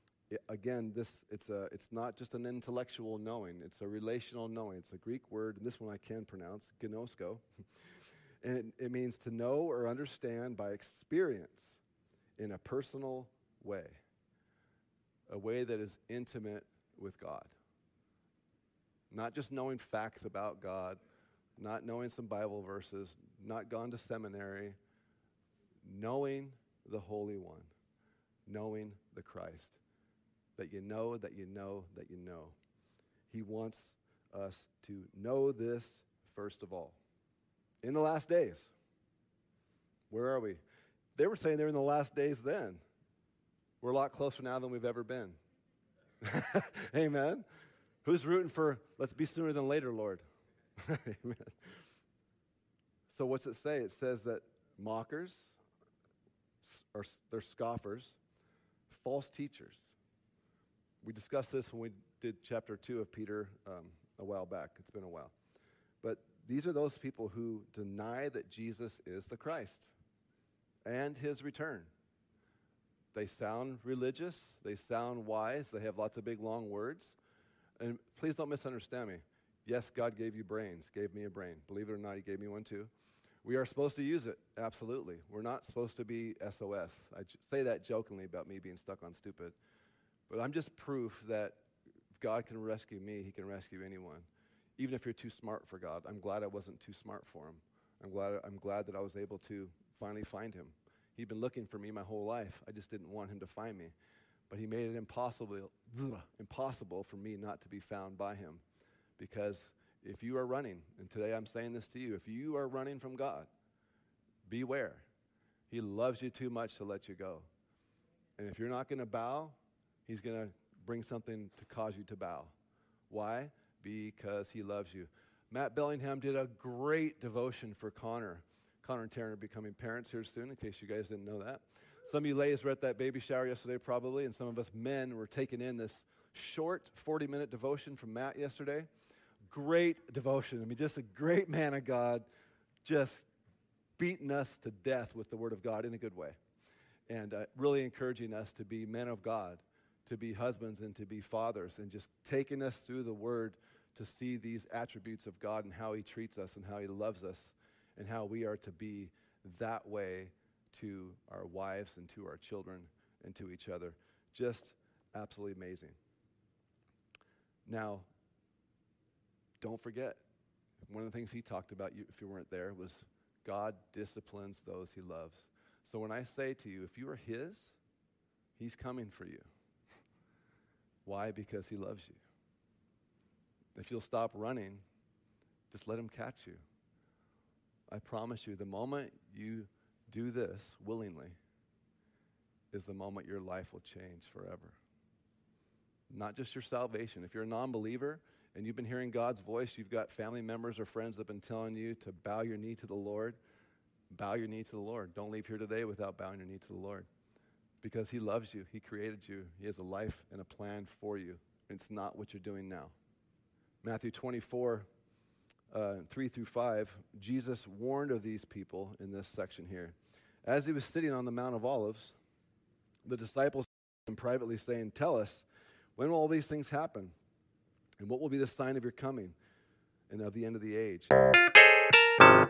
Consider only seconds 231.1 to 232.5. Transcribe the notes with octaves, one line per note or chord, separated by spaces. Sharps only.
C2
F4
G#4 A4 C5 C#5 D#5
A#4 A5 A#5
G#1 C3 F3 C#4 A5